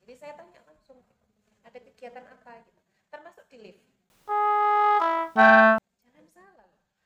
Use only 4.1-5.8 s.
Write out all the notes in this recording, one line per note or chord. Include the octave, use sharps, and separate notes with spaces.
G#4
E4
A3 G5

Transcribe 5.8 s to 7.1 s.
Jangan salah loh.